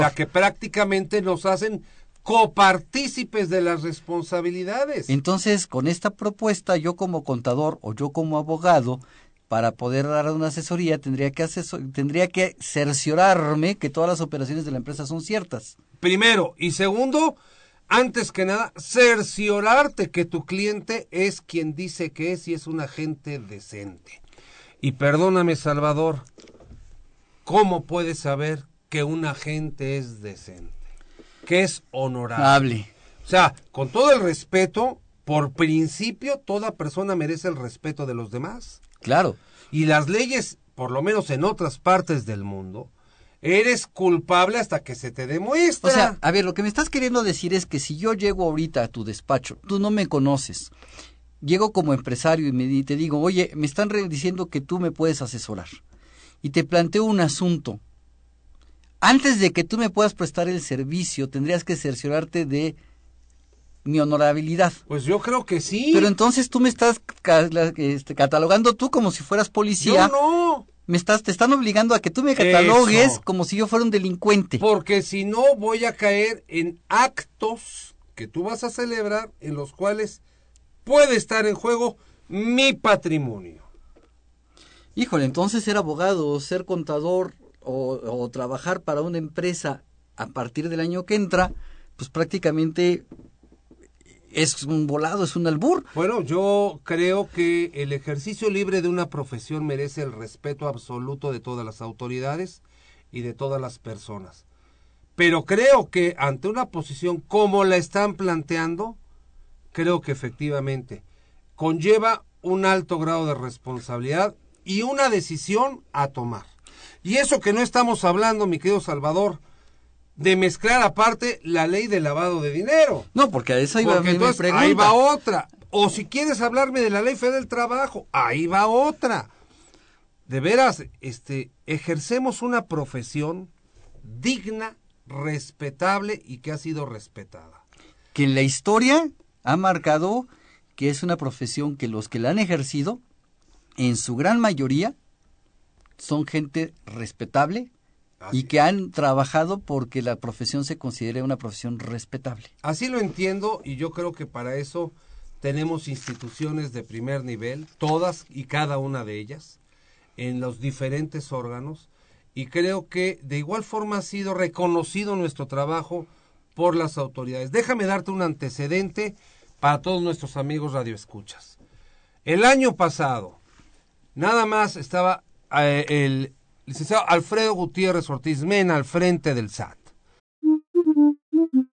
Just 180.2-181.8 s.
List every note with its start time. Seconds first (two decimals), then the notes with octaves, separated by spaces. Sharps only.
180.43 D#4
180.75 F4
180.86 D#4
180.95 D4
181.33 D#4
181.37 E4
181.53 C4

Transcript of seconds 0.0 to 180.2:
En la que prácticamente nos hacen copartícipes de las responsabilidades. Entonces, con esta propuesta, yo como contador o yo como abogado para poder dar una asesoría tendría que tendría que cerciorarme que todas las operaciones de la empresa son ciertas. Primero y segundo, antes que nada, cerciorarte que tu cliente es quien dice que es y es un agente decente. Y perdóname, Salvador, ¿cómo puedes saber que un agente es decente? Que es honorable. O sea, con todo el respeto, por principio, toda persona merece el respeto de los demás. Claro. Y las leyes, por lo menos en otras partes del mundo, eres culpable hasta que se te demuestre. O sea, a ver, lo que me estás queriendo decir es que si yo llego ahorita a tu despacho, tú no me conoces, llego como empresario y, me, te digo, oye, me están diciendo que tú me puedes asesorar. Y te planteo un asunto. Antes de que tú me puedas prestar el servicio, tendrías que cerciorarte de mi honorabilidad. Pues yo creo que sí. Pero entonces tú me estás este, catalogando tú como si fueras policía. Yo no. Me estás, te están obligando a que tú me catalogues como si yo fuera un delincuente. Porque si no voy a caer en actos que tú vas a celebrar en los cuales puede estar en juego mi patrimonio. Híjole, entonces ser abogado, ser contador o, o trabajar para una empresa a partir del año que entra, pues prácticamente es un volado, es un albur. Bueno, yo creo que el ejercicio libre de una profesión merece el respeto absoluto de todas las autoridades y de todas las personas. Pero creo que ante una posición como la están planteando, creo que efectivamente conlleva un alto grado de responsabilidad y una decisión a tomar. Y eso que no estamos hablando, mi querido Salvador, de mezclar aparte la ley de lavado de dinero. No, porque a eso iba Ahí va otra. O si quieres hablarme de la ley federal del trabajo, ahí va otra. De veras, este, ejercemos una profesión digna, respetable y que ha sido respetada. Que en la historia ha marcado que es una profesión que los que la han ejercido, en su gran mayoría, son gente respetable, y que han trabajado porque la profesión se considere una profesión respetable. Así lo entiendo y yo creo que para eso tenemos instituciones de primer nivel, todas y cada una de ellas, en los diferentes órganos y creo que de igual forma ha sido reconocido nuestro trabajo por las autoridades. Déjame darte un antecedente para todos nuestros amigos radioescuchas. El año pasado, nada más estaba eh, el licenciado Alfredo Gutiérrez Ortiz Mena al frente del SAT.